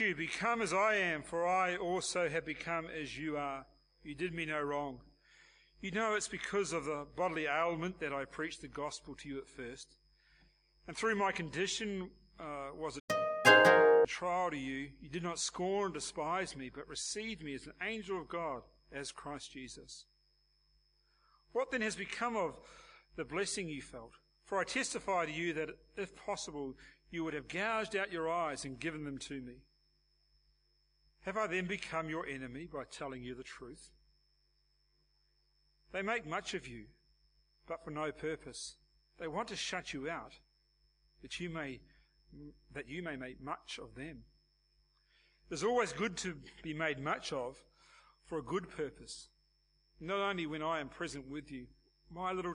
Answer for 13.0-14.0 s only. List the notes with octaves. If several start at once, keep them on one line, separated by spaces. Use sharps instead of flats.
D#5
D#4 G#4 C5 F5 G#5
F#4 G#4 A#4 C5